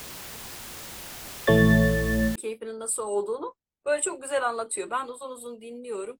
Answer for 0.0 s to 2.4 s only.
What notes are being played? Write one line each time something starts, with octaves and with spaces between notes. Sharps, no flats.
A#1 E3 A3 C#5 A6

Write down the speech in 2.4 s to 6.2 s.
keyfinin nasıl olduğunu böyle çok güzel anlatıyor. Ben uzun uzun dinliyorum.